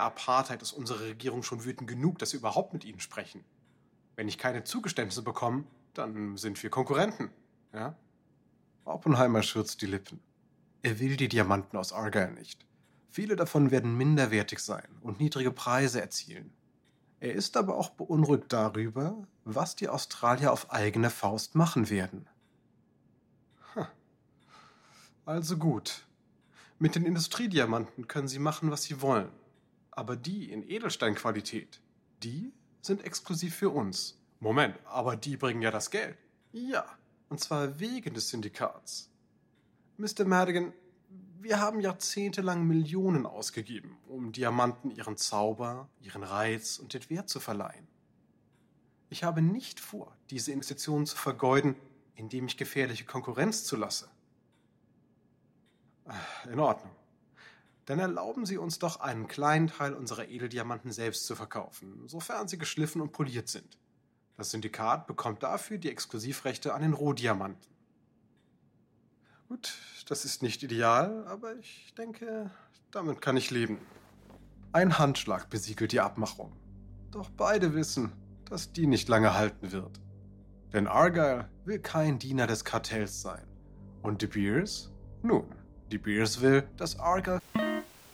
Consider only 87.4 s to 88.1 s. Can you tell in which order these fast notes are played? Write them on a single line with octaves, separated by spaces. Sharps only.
A3 D#5 D#4 F4